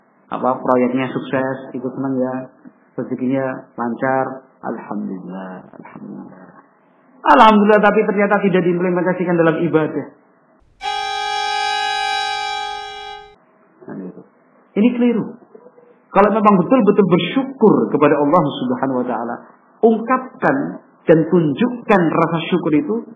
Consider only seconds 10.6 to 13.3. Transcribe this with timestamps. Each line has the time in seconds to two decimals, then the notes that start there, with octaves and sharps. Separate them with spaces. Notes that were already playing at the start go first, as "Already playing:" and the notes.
10.82 G#4 G5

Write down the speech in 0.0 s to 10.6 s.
apa proyeknya sukses, ikut senang ya, rezekinya lancar, alhamdulillah, alhamdulillah. Alhamdulillah tapi ternyata tidak diimplementasikan dalam ibadah.